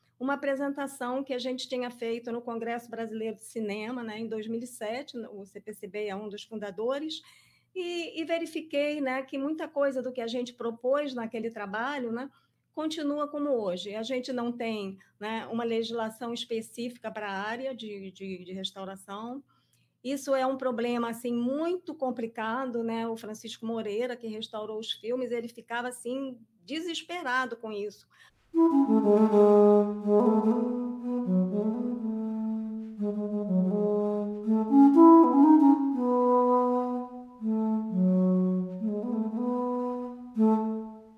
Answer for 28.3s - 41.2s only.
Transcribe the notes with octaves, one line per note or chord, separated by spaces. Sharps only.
E4
C#4
A3
G#3
A3
G#3
G#3
B3
A3
A3
B3
B3
F#3
G#3
A3
B3
A3
G#3
G#3
G#3
F#3
F#3
G#3
A3
C#4
E4
B3
C#4
D#4
C#4
B3
A3
F#3
A3
G#3
B3
A3
A3
B3
A3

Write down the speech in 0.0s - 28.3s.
uma apresentação que a gente tinha feito no Congresso Brasileiro de Cinema, né, em 2007, o CPCB é um dos fundadores, e, e, verifiquei né, que muita coisa do que a gente propôs naquele trabalho né, continua como hoje. A gente não tem né, uma legislação específica para a área de, de, de, restauração. Isso é um problema assim muito complicado, né? O Francisco Moreira, que restaurou os filmes, ele ficava assim desesperado com isso,